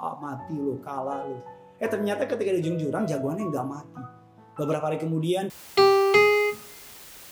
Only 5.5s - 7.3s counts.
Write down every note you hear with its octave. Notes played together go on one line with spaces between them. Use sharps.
G4
G#4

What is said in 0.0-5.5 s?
ah, mati lo, kalah lo. Eh ternyata ketika di ujung jurang jagoannya nggak mati. Beberapa hari kemudian